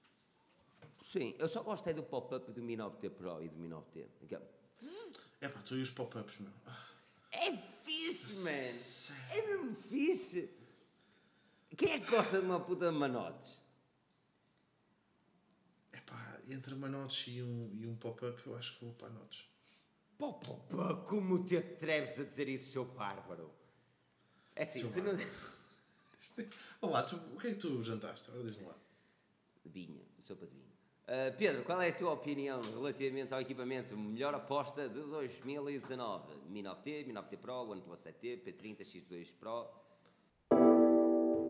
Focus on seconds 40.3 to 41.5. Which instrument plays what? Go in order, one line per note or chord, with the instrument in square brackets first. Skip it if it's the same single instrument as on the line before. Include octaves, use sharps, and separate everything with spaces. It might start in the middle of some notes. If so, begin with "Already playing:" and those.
[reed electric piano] B3 E4 G4 A4 D5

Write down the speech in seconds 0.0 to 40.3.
Sim, eu só gostei do pop-up do Mi 9T Pro e do Mi 9T. Aquele- É pá, tu e os pop-ups, meu. É fixe, man! É mesmo fixe! Quem é que gosta de uma puta de manotes? É pá, entre manotes e um, e um pop-up, eu acho que vou para. Pô, pô, pô, como te atreves a dizer isso, seu bárbaro? É assim, Seu se não... Isto é- Olá, tu, o que é que tu jantaste? Agora diz-me lá. Vinho, sopa de vinho. Ah, Pedro, qual é a tua opinião relativamente ao equipamento melhor aposta de 2019? Mi 9T, Mi 9T Pro, OnePlus 7T, P30, X2 Pro,